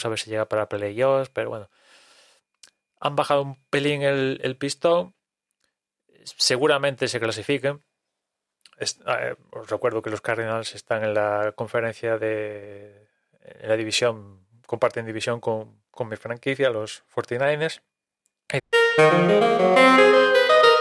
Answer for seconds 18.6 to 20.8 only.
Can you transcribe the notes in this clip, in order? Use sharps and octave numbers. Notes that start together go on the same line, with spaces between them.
A#4
D#3
F3
G#3
A#3
F#3
C4
G#4
C5
B4
D#5
A#4